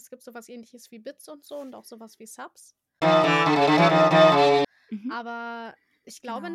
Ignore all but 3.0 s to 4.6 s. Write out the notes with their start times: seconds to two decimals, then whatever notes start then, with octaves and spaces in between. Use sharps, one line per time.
3.02 D#3 F3
3.24 D3 E3
3.46 D3
3.56 C#3
3.67 D3
3.78 E3 F#3
3.89 D#3 F3
4.11 D#3 F3
4.32 C#3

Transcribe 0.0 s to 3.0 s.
Es gibt sowas ähnliches wie Bits und so und auch sowas wie Subs.